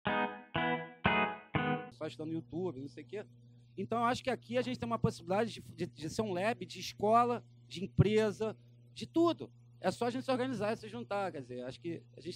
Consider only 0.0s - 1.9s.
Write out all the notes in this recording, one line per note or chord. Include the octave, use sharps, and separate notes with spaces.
G#3 B3 D#4
E3 B3 E4
F#3 A3 D#4 G#4 B4
D#3 G#3 B3